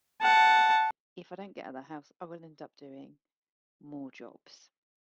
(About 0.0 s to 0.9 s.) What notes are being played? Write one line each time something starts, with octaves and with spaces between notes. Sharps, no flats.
F#5 A5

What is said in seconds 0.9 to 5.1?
if I don't get out of the house, I will end up doing more jobs.